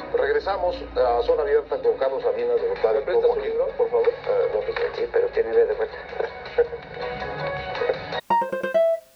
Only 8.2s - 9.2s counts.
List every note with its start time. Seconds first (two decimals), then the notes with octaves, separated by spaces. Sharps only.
8.30 A#5
8.41 C5
8.52 C5
8.63 C5
8.74 E5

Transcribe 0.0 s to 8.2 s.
Regresamos a zona abierta con Carlos Salinas de Gortari. ¿Me presta su libro, por favor? Eh, no, pues, sí, pero tiene de vuelta.